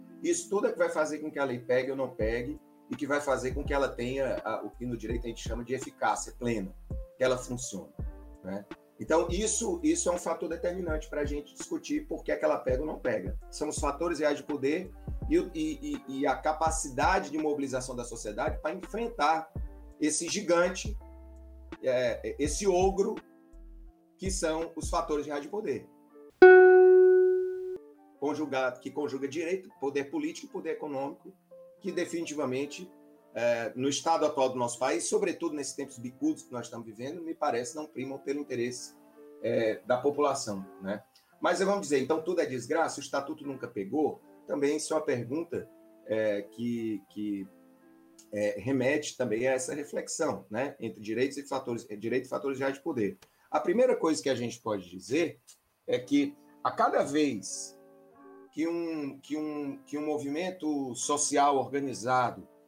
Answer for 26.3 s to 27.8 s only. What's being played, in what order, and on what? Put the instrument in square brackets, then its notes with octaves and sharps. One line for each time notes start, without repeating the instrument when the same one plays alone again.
[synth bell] F#4